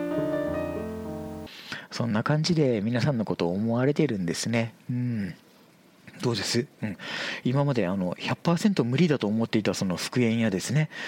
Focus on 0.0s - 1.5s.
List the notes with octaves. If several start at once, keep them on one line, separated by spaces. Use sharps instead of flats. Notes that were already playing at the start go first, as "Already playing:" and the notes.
Already playing: F3 D4
D#4
D3
D5
F2
D#5
A3
D#3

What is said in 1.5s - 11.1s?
そんな感じで皆さんのことを思われてるんですね。うんどうです、うん、今まであの100%無理だと思っていたその復縁やですね、